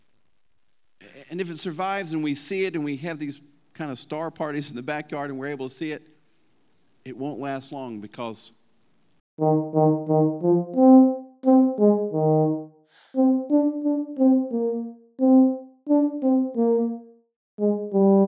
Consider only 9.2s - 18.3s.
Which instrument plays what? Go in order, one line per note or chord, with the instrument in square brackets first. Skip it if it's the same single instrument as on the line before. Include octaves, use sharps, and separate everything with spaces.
[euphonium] D#3
D#3
D#3
F3
C4
C4
G#3
D#3
C4
D4
D4
C4
A#3
C4
D4
C4
A#3
G#3
G3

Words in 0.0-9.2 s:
And if it survives and we see it and we have these kind of star parties in the backyard and we're able to see it, it won't last long because